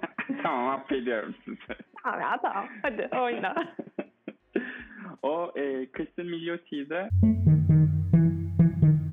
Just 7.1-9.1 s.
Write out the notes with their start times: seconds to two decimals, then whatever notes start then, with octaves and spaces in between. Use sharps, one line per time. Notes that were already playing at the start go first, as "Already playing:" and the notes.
Already playing: F#2
7.23 A3
7.47 D#3
7.69 D#3
8.13 E3
8.59 E3
8.82 D#3